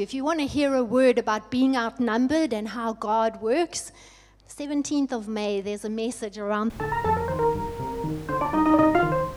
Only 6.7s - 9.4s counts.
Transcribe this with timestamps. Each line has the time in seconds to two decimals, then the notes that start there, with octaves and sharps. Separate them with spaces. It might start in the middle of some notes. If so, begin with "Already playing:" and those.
Already playing: A2
6.80 D3 A4 A5
6.92 A#4 A#5
7.04 F2 A4 A5
7.17 A#4
7.28 D#3 C5
7.39 A#4
7.55 G2
7.79 C3
8.04 D#3
8.29 D3 C5
8.41 D4 D5
8.53 G2 D#4 D#5
8.66 D#4 D#5
8.74 D5
8.79 C3 D#4 D#5
8.95 F4 F5
9.03 D#3
9.12 C5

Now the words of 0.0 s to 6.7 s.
if you want to hear a word about being outnumbered and how God works, 17th of May, there's a message around